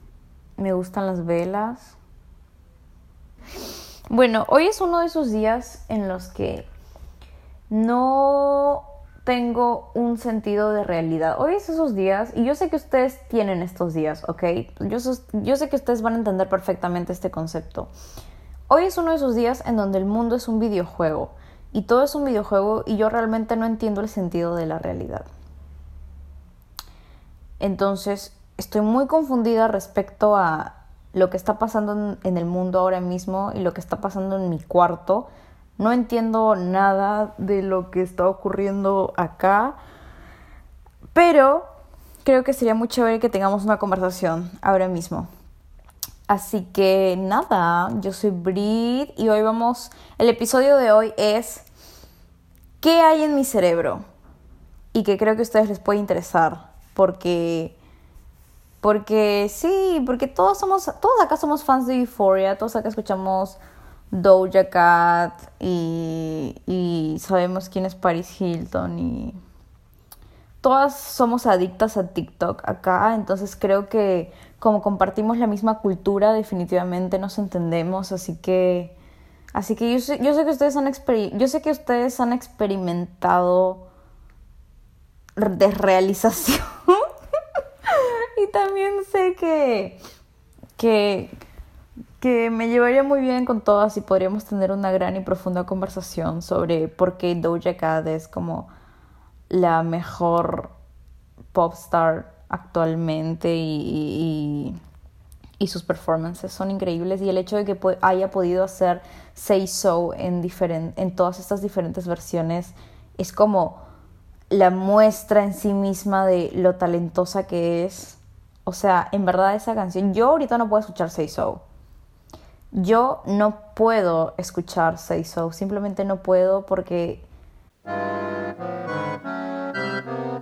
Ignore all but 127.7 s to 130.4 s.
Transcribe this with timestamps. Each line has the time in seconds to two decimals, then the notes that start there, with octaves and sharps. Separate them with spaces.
127.86 G2 E3 G#3 F4
128.58 A2 F3 B3
128.87 G#2 D3 D#3 G#3 B4 C#6
129.24 F#3 A3 C#4
129.74 G#2 C3 G3 E5 F6 G6
130.05 C3 A#3 B3